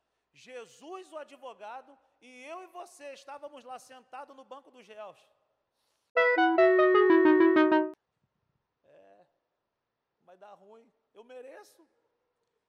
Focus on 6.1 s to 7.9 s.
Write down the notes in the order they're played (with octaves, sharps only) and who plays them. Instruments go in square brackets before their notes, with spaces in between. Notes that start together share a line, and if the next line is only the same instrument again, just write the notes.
[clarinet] B4 [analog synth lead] E5
[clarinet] E4 [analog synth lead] F#5
[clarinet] F#4 [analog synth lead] E5
[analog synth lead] D#5
G#4
E4
D#4
E4
D#4
D#4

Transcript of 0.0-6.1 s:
Jesus, o advogado, e eu e você estávamos lá sentados no banco dos réus.